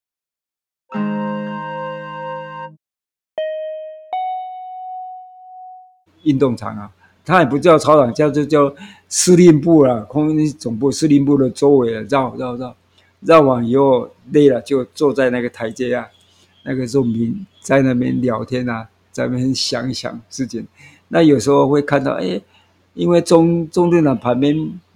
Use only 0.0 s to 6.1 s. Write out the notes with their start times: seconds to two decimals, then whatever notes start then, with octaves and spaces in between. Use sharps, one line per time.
0.92 D#3 G#3 C5 A#5 E6
1.47 G6
3.38 D#5
4.13 F#5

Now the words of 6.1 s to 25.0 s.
运动场啊，它也不叫操场，叫就叫司令部啊，空军总部司令部的周围啊，绕绕绕，绕完以后累了就坐在那个台阶啊。那个时候民在那边聊天啊，在那边想一想事情。那有时候会看到，哎，因为中中队长旁边